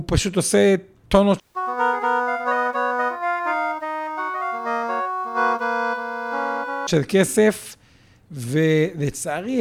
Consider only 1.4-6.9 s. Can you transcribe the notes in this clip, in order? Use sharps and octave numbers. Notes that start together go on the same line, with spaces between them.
F#4
B3
A#4
G#4
B3 A#4
F5
B3
C#5
D#5
B3 C#5
D#5
F4
F5
D#4 F5
D#4 D#5
F#4 F#5
D#5
F5
A#3
D#5
F#4 C#5
A#3
B4
A#3 B4
A#3
C#4
C#4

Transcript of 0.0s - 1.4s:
פשוט עושה טונות